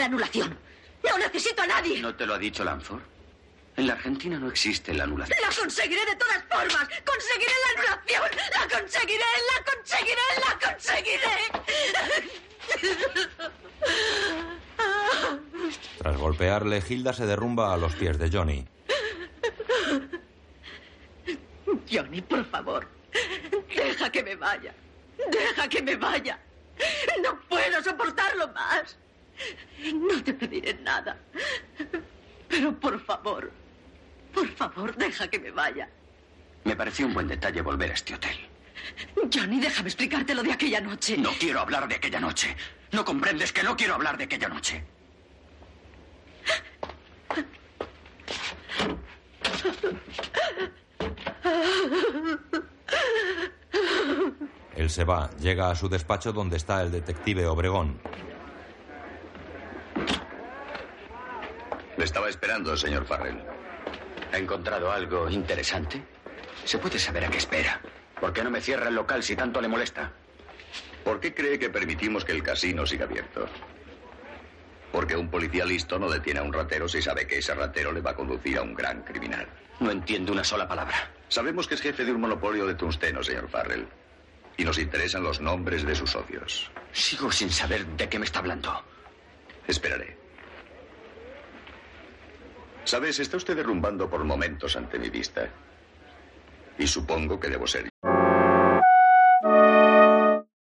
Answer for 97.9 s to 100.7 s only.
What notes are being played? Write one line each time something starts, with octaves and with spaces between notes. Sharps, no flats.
F#2 F3 A3 G4 C5 C#5
F#5
A3 D4 F#4 D#5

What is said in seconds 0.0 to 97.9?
la anulación. No necesito a nadie. ¿No te lo ha dicho Lamford? En la Argentina no existe la anulación. La conseguiré de todas formas. Conseguiré la anulación. La conseguiré, la conseguiré, la conseguiré. Tras golpearle, Hilda se derrumba a los pies de Johnny. Johnny, por favor. Deja que me vaya. Deja que me vaya. No puedo soportarlo más. No te pediré nada. Pero por favor, por favor, deja que me vaya. Me pareció un buen detalle volver a este hotel. Johnny, déjame explicarte lo de aquella noche. No quiero hablar de aquella noche. ¿No comprendes que no quiero hablar de aquella noche? Él se va, llega a su despacho donde está el detective Obregón. Me estaba esperando, señor Farrell. ¿Ha encontrado algo interesante? ¿Se puede saber a qué espera? ¿Por qué no me cierra el local si tanto le molesta? ¿Por qué cree que permitimos que el casino siga abierto? Porque un policía listo no detiene a un ratero si sabe que ese ratero le va a conducir a un gran criminal. No entiendo una sola palabra. Sabemos que es jefe de un monopolio de tungsteno, señor Farrell. Y nos interesan los nombres de sus socios. Sigo sin saber de qué me está hablando. Esperaré. Sabes, está usted derrumbando por momentos ante mi vista. Y supongo que debo ser